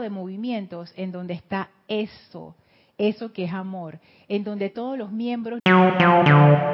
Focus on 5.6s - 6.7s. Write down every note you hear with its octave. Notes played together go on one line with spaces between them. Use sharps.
F#3
F3
D3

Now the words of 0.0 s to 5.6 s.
de movimientos en donde está eso, eso que es amor, en donde todos los miembros